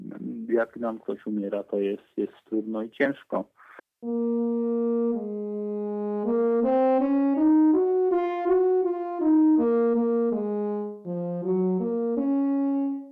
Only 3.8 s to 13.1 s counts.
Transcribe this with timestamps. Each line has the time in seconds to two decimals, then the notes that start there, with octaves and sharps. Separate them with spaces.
4.04 A#3
5.15 G#3
6.25 A#3
6.63 C4
7.00 C#4
7.37 D#4
7.73 F#4
8.11 F4
8.47 F#4
8.84 F4
9.21 D#4
9.58 A#3
9.96 A#3
10.32 G#3
11.06 F3
11.44 F#3
11.80 A#3
12.17 C#4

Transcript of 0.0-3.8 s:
jak nam ktoś umiera, to jest, jest trudno i ciężko